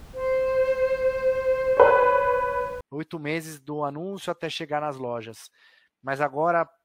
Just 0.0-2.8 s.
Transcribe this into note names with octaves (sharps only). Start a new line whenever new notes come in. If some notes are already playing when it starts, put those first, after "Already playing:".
C5
B4 C#5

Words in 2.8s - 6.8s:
Oito meses do anúncio até chegar nas lojas. Mas agora,